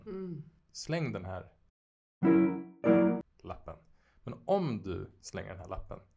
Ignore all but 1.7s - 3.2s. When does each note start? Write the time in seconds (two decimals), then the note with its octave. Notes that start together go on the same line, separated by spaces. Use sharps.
2.23 F#3 C#4 E4 A#4
2.84 F#3 A#3 E4 A#4 D5